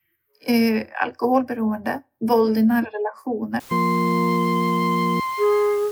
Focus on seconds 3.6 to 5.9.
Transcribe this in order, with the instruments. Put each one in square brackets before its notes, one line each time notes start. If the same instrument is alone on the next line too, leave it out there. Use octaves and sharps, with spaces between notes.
[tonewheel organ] F3 A#3 [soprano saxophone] C6
[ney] G#4